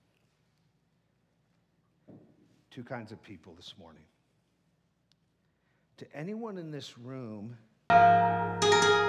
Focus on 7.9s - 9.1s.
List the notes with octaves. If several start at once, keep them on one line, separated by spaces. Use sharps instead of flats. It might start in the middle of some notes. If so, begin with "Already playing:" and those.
Already playing: G#2 F3 A#3 A#4
G#4
A#4
G#4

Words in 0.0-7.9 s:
Two kinds of people this morning. To anyone in this room